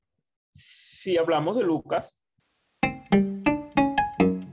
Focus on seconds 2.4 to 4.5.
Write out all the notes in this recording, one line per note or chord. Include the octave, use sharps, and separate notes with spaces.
C4
G3
D4
C#4
G#5
F#2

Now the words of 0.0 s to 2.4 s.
si hablamos de Lucas,